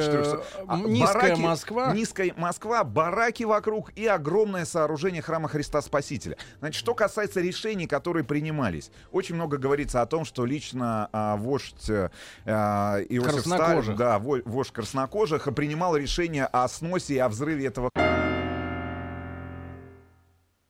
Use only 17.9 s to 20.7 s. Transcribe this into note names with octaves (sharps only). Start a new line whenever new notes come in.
F1 B2 D#4 F5